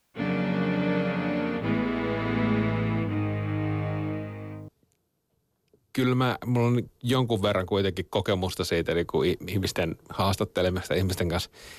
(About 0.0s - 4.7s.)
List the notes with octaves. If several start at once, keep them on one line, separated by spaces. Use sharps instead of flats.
F2 C#3 F#3 A#3 D4
A1 A2 E3 G#3 B3
G#1 G#2 D#3